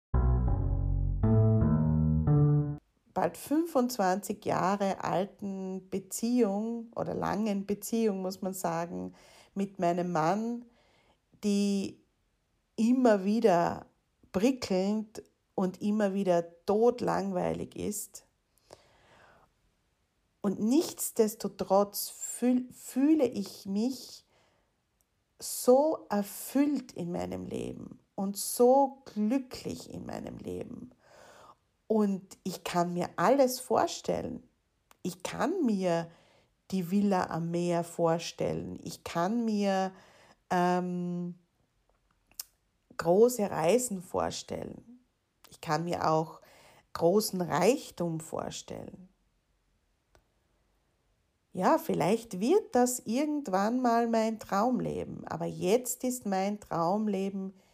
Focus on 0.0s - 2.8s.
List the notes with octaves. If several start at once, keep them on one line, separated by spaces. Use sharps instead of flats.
B1
F#1
A2
D#2
D3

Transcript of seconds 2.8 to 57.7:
bald 25 Jahre alten Beziehung oder langen Beziehung, muss man sagen, mit meinem Mann, die immer wieder prickelnd und immer wieder todlangweilig ist. Und nichtsdestotrotz fühle ich mich so erfüllt in meinem Leben und so glücklich in meinem Leben. Und ich kann mir alles vorstellen. Ich kann mir die Villa am Meer vorstellen. Ich kann mir ähm, große Reisen vorstellen. Ich kann mir auch großen Reichtum vorstellen. Ja, vielleicht wird das irgendwann mal mein Traumleben, aber jetzt ist mein Traumleben